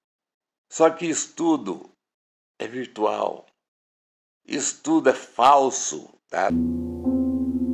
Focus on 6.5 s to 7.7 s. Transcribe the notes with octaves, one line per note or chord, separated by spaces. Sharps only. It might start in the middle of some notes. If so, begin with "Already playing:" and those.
Already playing: E2 C#3 F3
C4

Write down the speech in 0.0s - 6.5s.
Só que estudo é virtual. Estudo é falso, tá?